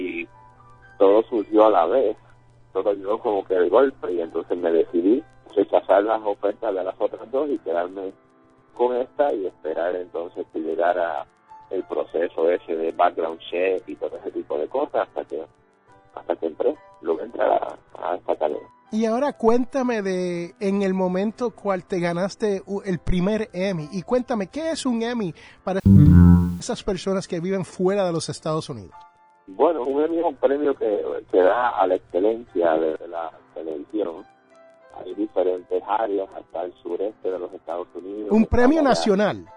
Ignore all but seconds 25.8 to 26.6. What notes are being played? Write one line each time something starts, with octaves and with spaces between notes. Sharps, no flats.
G2
D3
F2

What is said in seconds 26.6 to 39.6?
esas personas que viven fuera de los Estados Unidos? Bueno, un Emmy es un premio que, que da a la excelencia de la televisión. Hay diferentes áreas hasta el sureste de los Estados Unidos. Un premio nacional.